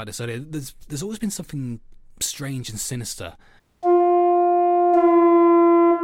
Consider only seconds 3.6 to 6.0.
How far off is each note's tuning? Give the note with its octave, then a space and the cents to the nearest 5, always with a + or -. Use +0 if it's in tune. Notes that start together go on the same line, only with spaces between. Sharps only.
F4 +10
F4 -45